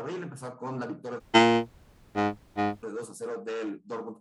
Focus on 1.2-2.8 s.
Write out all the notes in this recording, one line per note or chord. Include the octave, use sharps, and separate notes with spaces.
A#2
G#2
G#2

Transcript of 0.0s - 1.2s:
abril, empezó con la victoria